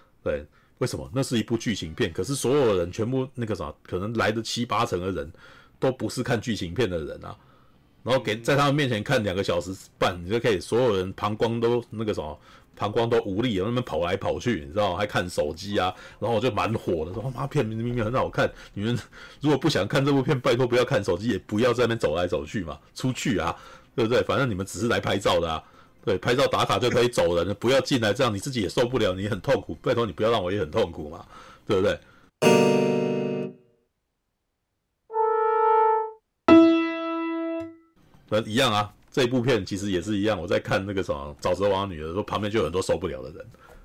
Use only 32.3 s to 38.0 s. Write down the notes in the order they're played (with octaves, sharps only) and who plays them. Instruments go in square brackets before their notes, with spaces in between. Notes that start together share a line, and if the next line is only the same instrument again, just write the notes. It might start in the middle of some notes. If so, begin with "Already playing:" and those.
[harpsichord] B2 D3 G3 A#3 D4
[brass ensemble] A4 A#4
[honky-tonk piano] E4